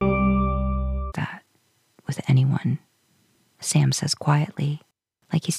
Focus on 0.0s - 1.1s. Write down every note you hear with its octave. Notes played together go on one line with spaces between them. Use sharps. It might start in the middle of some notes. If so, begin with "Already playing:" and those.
C2 G3 D6